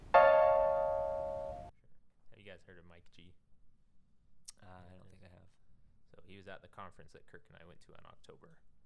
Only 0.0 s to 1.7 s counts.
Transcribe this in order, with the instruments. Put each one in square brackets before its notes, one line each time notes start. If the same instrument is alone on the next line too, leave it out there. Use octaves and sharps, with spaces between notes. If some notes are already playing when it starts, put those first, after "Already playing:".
[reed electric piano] C#5 D#5 F5 A5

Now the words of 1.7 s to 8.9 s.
Have you guys heard of Mike G? Uh, I don't think I have. So he was at the conference that Kirk and I went to in October.